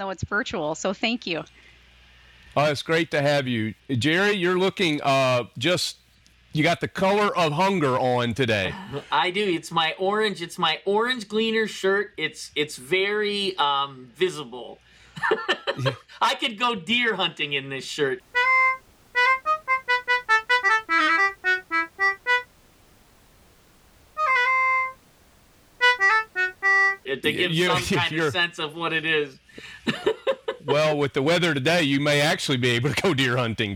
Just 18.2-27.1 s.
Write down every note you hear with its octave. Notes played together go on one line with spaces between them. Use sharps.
B4
C5
B4
C5
D#5
C5
B4
B4
A4
B4
G4
A4
E4
D#4
E4
G4
F#4
E4
G4
B4
D#5
C5
B4
C5
B4
G4
A4
F#4
G4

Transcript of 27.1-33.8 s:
to give you, some kind of sense of what it is. well, with the weather today, you may actually be able to go deer hunting